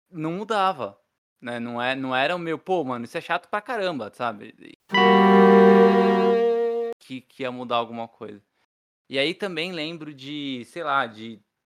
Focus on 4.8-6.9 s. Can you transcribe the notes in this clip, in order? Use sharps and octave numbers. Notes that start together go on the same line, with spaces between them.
G3 A#3 F#4 A#4 B5